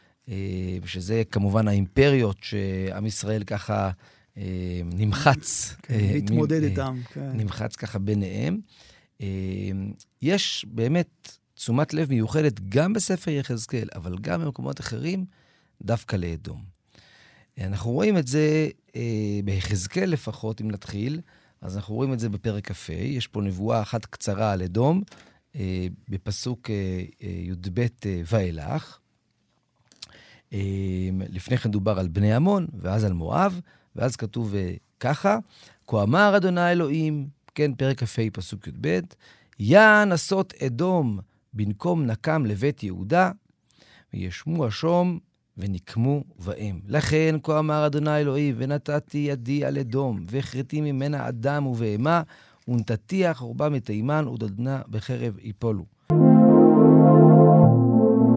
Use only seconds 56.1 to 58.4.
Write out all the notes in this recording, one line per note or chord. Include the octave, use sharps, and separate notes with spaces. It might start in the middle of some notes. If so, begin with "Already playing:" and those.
Already playing: D#3 A3 F4
C4
D#3
A3
F4
C4
A#2
A3
A#2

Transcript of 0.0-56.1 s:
אה, שזה כמובן האימפריות שעם ישראל ככה נמחץ. כן, אה, להתמודד אה, איתם. כן. נמחץ ככה ביניהם. אה, יש באמת תשומת לב מיוחדת גם בספר יחזקאל, אבל גם במקומות אחרים, דווקא לאדום. אנחנו רואים את זה אה, ביחזקאל לפחות, אם נתחיל, אז אנחנו רואים את זה בפרק כ"ה, יש פה נבואה אחת קצרה על אדום, אה, בפסוק אה, אה, י"ב אה, ואילך. אה, לפני כן דובר על בני עמון, ואז על מואב, ואז כתוב אה, ככה, כה אמר אדוני אלוהים, כן, פרק כ"ה, פסוק י"ב, יען עשות אדום במקום נקם לבית יהודה, וישמו השום ונקמו בהם. לכן, כה אמר אדוני אלוהים, ונתתי ידי על אדום, והכרתי ממנה אדם ובהמה, ונתתי החורבה מתימן, ודודנה בחרב יפולו.